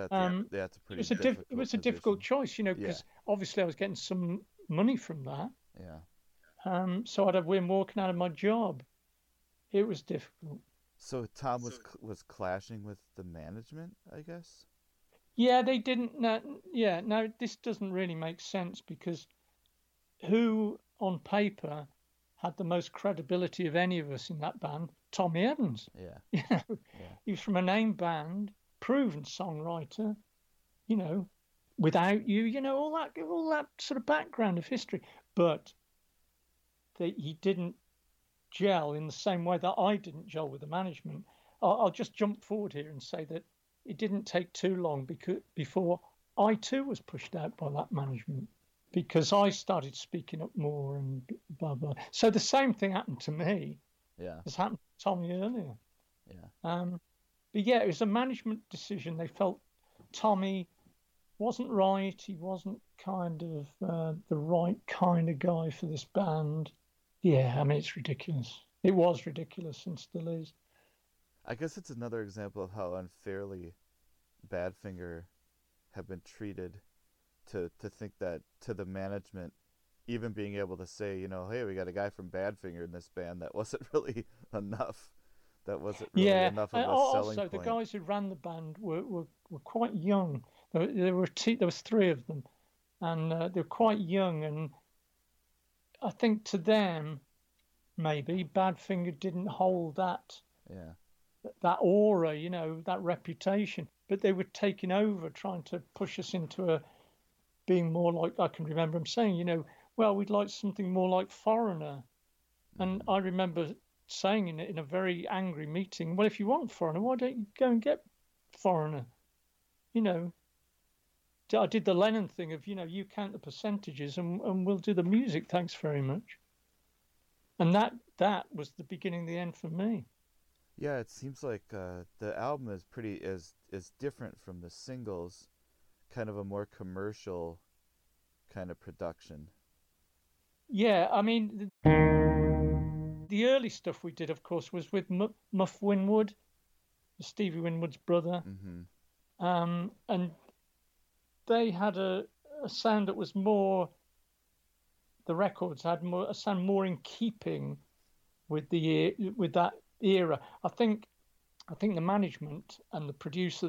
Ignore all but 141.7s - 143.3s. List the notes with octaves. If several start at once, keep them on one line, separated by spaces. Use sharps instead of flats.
D1 D#3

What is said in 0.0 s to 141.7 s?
that's um, yeah, that's a pretty. It was a diff- it was a difficult choice, you know, because yeah. obviously I was getting some money from that. Yeah. Um, so I'd have been walking out of my job. It was difficult. So Tom was was clashing with the management, I guess. Yeah, they didn't. No, yeah, no, this doesn't really make sense because who on paper had the most credibility of any of us in that band? Tommy Evans. Yeah. You know, yeah. he was from a name band, proven songwriter. You know, without you, you know, all that, all that sort of background of history, but that he didn't gel in the same way that I didn't gel with the management. I'll, I'll just jump forward here and say that it didn't take too long because before I too was pushed out by that management because I started speaking up more and blah blah. So the same thing happened to me. Yeah, as happened to Tommy earlier. Yeah. Um, but yeah, it was a management decision. They felt Tommy wasn't right. He wasn't kind of uh, the right kind of guy for this band. Yeah, I mean it's ridiculous. It was ridiculous and still is. I guess it's another example of how unfairly Badfinger have been treated to to think that to the management even being able to say, you know, hey, we got a guy from Badfinger in this band that wasn't really enough. That wasn't really yeah. enough of a also, selling point. Also, the guys who ran the band were, were, were quite young. There, there were two, there was three of them, and uh, they were quite young. And I think to them, maybe Badfinger didn't hold that yeah that aura, you know, that reputation. But they were taking over, trying to push us into a being more like I can remember him saying, you know, well, we'd like something more like Foreigner. And mm-hmm. I remember saying in, in a very angry meeting, well, if you want Foreigner, why don't you go and get Foreigner? You know, I did the Lennon thing of, you know, you count the percentages and, and we'll do the music, thanks very much. And that that was the beginning, the end for me. Yeah, it seems like uh, the album is pretty is is different from the singles kind of a more commercial kind of production. Yeah, I mean,